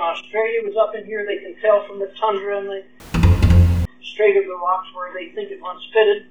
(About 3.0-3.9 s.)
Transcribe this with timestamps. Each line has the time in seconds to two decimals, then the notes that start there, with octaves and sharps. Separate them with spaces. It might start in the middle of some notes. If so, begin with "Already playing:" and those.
3.14 E2
3.23 F2
3.42 E2
3.50 F2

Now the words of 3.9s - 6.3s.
Strait of the Rocks where they think it once fitted.